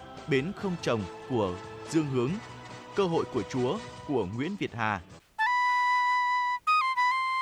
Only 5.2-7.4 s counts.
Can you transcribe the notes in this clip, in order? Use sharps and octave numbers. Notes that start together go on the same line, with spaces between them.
A5
B5
D#6
C6
B5
C6